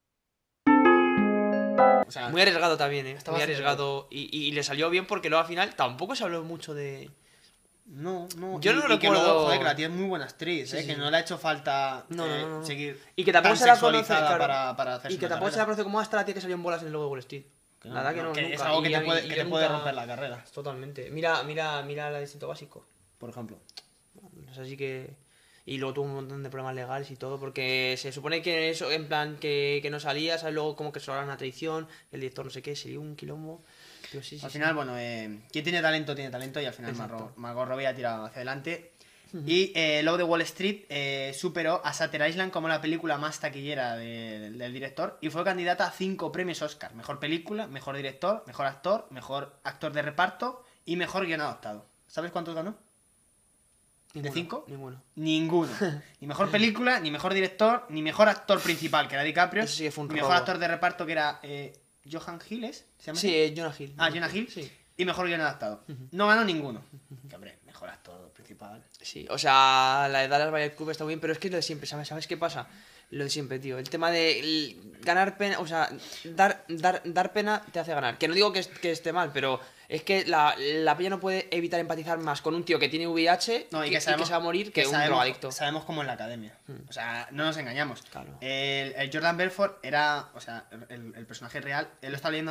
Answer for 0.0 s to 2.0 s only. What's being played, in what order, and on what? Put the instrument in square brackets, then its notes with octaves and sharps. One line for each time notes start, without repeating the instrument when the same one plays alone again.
[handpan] C4 [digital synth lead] D4 [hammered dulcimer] A4
[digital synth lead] F4 [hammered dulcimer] G#4
[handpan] G#3
[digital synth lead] C#5
[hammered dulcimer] B3 E5 [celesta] C5 G5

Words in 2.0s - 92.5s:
O sea, Muy arriesgado también, ¿eh? Estaba Muy arriesgado. Y, y le salió bien porque luego al final tampoco se habló mucho de... no, no. Yo y- no que recuerdo- luego, joder, que la tía es muy buena actriz, Sí, eh, sí, que no le ha hecho falta No, eh, no, no. seguir Y que tampoco tan se la conoce, claro. para, para Y que tampoco se la conoce como hasta la tía que salió en bolas en el logo de Wall Street. Que no, Nada, que no, que nunca. es algo que Y te puede, que romper la carrera, Totalmente. Mira, mira, mira la de instinto básico. por ejemplo. Es así que. Y luego tuvo un montón de problemas legales y todo, porque se supone que eso, en plan, que, que no salía, ¿sabes? Luego como que solo una traición, el director no sé qué, sería un quilombo. Pero sí, sí, al sí. final, bueno, eh, quien tiene talento, tiene talento y al final Margot Robbie ha tirado hacia adelante. Y eh, Lobo de Wall Street eh, superó a Shutter Island como la película más taquillera de- del director y fue candidata a cinco premios Oscar. Mejor película, mejor director, mejor actor, mejor actor de reparto y mejor guion adaptado. ¿Sabes cuántos ganó? Ninguno, cinco? Ninguno. Ninguno. Ni mejor película, ni mejor director, ni mejor actor principal, que era DiCaprio. Eso sí fue un ni mejor actor de reparto, que era eh, Johan Hilles. ¿Se llama Sí, eh, Jonah Hill. Ah, Jonah Hill. Sí. Y mejor guion adaptado. No ganó ninguno. Que, hombre, mejor actor principal. Sí, o sea, la de Dallas Buyers Club está muy bien, pero es que es lo de siempre, ¿sabes? ¿Sabes qué pasa? Lo de siempre, tío. El tema de ganar pena, o sea, dar, dar, dar pena te hace ganar. Que no digo que esté mal, pero es que la, la peña no puede evitar empatizar más con un tío que tiene VIH No, y que, y sabemos, se va a morir que, un sabemos, drogadicto. Sabemos cómo en la academia. O sea, no nos engañamos. Claro. El, el Jordan Belfort era, o sea, el, el personaje real, él lo estaba leyendo